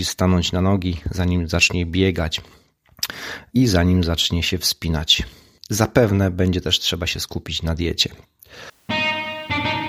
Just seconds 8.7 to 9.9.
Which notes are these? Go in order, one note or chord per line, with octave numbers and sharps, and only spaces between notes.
D#4
D4
D#4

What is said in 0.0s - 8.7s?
stanąć na nogi, zanim zacznie biegać i zanim zacznie się wspinać. Zapewne będzie też trzeba się skupić na diecie.